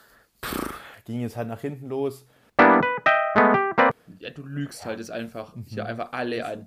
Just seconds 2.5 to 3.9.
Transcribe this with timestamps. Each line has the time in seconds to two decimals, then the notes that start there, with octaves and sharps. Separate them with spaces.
2.59 G3 A#3 B3 D4 E4
2.83 B4
3.06 D#5 E5 G5
3.36 G#3 A3 B3
3.54 G4
3.78 A#3 C4 B4 D5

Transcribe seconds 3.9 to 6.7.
Ja, du lügst halt jetzt einfach hier einfach alle an.